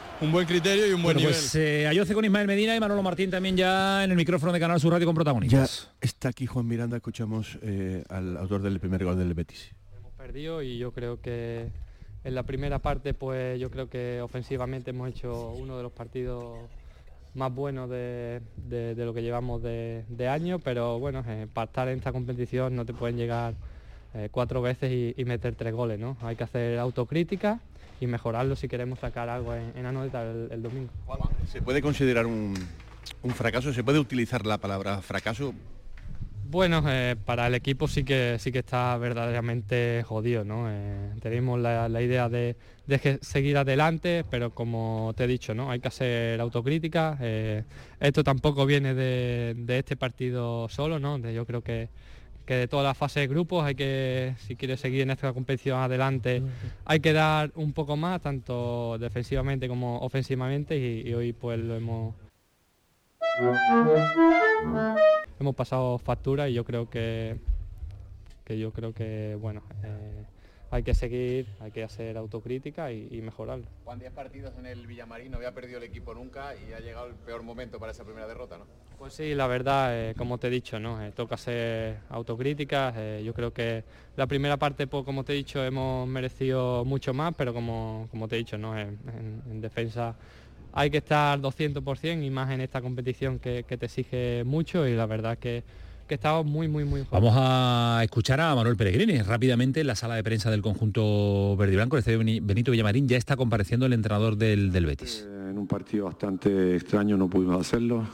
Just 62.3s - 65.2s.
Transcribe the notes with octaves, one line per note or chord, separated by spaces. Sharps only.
E5
B2
G5
A#3
D#3
E5
E4
F5
A4
D#2
A3
D#5